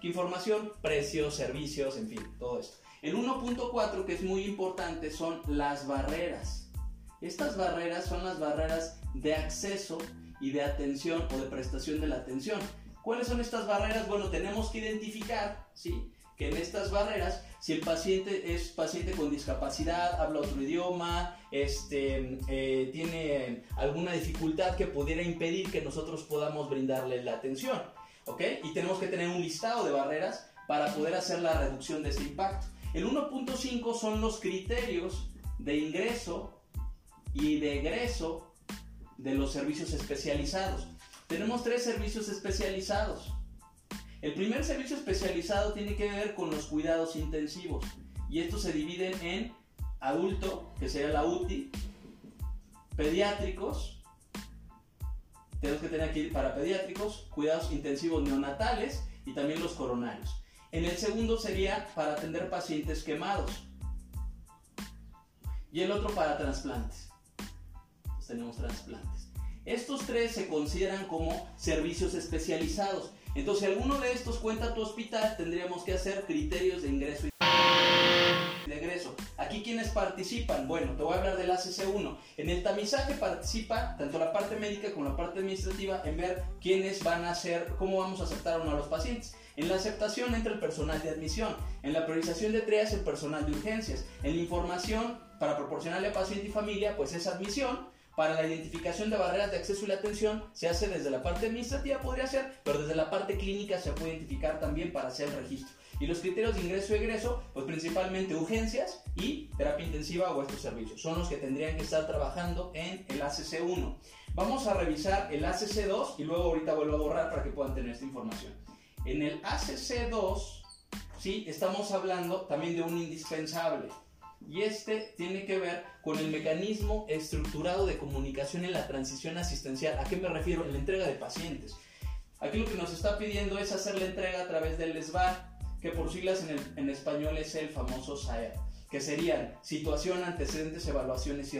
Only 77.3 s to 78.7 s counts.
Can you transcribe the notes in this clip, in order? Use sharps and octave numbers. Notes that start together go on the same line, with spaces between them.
D#3 F3